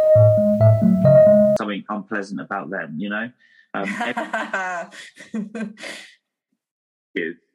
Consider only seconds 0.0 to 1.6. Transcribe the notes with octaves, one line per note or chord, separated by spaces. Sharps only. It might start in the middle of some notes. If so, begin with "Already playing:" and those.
Already playing: D#5
A2
G#3
A2 E5
F#3 A3
C#3 D#5
G#3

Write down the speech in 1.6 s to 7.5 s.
something unpleasant about them. You know. Um, every, you